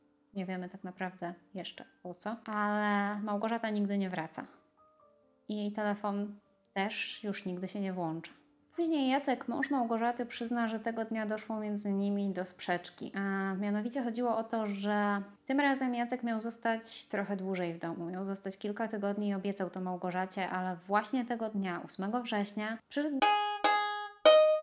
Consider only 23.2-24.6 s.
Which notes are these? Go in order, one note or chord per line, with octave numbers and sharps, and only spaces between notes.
G#4
G#4
D#5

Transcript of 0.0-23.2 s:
Nie wiemy tak naprawdę jeszcze po co, ale Małgorzata nigdy nie wraca. I jej telefon też już nigdy się nie włącza. Później Jacek, mąż Małgorzaty, przyzna, że tego dnia doszło między nimi do sprzeczki, a mianowicie chodziło o to, że tym razem Jacek miał zostać trochę dłużej w domu. Miał zostać kilka tygodni i obiecał to Małgorzacie, ale właśnie tego dnia, 8 września, przyszedł